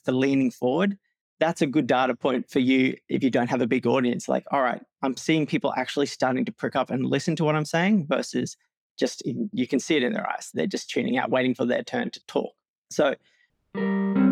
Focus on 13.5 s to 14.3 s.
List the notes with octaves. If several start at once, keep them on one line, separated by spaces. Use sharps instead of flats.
G3 A#4
G3 C4 C#4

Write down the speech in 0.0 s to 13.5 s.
the leaning forward, that's a good data point for you if you don't have a big audience. Like, all right, I'm seeing people actually starting to prick up and listen to what I'm saying versus just you can see it in their eyes. They're just tuning out, waiting for their turn to talk. So